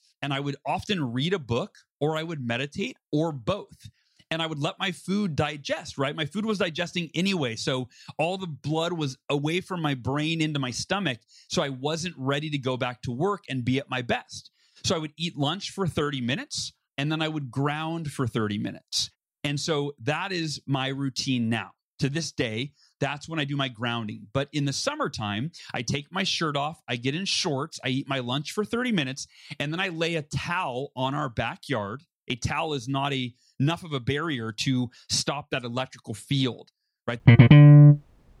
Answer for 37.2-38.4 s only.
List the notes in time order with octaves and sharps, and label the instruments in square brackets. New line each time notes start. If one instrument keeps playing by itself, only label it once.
[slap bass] A#2
A#2
D3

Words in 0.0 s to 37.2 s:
And I would often read a book or I would meditate or both. And I would let my food digest, right? My food was digesting anyway. So all the blood was away from my brain into my stomach. So I wasn't ready to go back to work and be at my best. So I would eat lunch for 30 minutes and then I would ground for 30 minutes. And so that is my routine now. To this day, that's when I do my grounding. But in the summertime, I take my shirt off, I get in shorts, I eat my lunch for 30 minutes, and then I lay a towel on our backyard. A towel is not a, enough of a barrier to stop that electrical field, right?